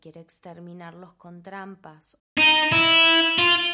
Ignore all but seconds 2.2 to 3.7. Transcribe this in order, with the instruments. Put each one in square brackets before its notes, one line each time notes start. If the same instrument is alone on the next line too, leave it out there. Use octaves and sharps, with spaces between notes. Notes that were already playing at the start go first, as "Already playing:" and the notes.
[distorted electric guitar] D#4
E4
F4